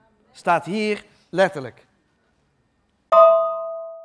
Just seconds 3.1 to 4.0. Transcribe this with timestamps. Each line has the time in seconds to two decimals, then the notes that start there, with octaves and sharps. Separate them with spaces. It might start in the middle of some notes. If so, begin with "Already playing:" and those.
3.12 E5 A#5 C6 D#6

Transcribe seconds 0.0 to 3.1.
Staat hier letterlijk.